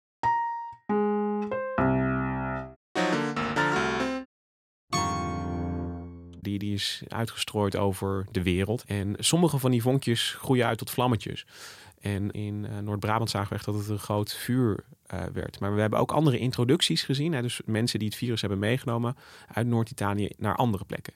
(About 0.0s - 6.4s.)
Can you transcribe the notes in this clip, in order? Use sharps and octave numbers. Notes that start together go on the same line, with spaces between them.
A#5
G#3
C5
C2
F3 F#3 D#4 F#4
D3 A#3
G#1 D2 A#3 E6
D3 F3 A#5 F6 A6
C2 A3 F#4 F6
C4
F2 G#2 D3 D#3 G3 F4 C#6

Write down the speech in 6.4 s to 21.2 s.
Die, die is uitgestrooid over de wereld. En sommige van die vonkjes groeien uit tot vlammetjes. En in uh, Noord-Brabant zagen we echt dat het een groot vuur uh, werd. Maar we hebben ook andere introducties gezien. Hè, dus mensen die het virus hebben meegenomen uit Noord-Italië naar andere plekken.